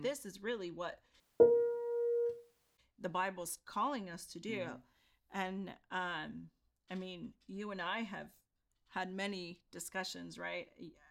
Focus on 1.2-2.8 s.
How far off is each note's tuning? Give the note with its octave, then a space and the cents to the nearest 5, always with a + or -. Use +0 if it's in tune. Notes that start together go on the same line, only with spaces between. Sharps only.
A#4 +25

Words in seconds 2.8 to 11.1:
the Bible's calling us to do. Mm-hmm. And um, I mean, you and I have had many discussions, right?